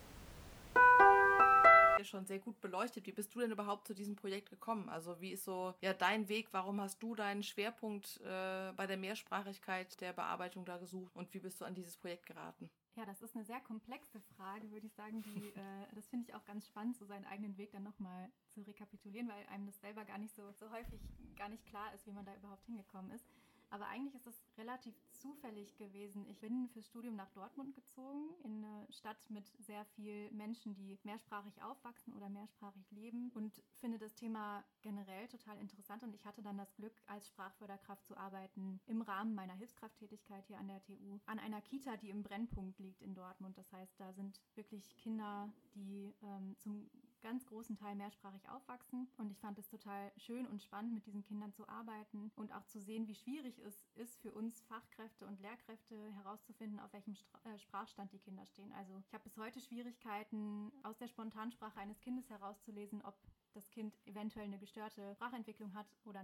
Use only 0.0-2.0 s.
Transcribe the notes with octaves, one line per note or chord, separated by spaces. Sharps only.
B4
G4
E6
E5